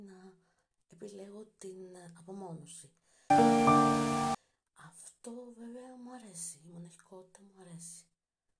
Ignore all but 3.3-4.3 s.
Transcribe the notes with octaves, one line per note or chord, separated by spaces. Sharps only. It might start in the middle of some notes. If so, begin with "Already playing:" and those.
Already playing: D3 D4 G5
A#3
D3 D6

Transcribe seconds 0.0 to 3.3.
να επιλέγω την απομόνωση.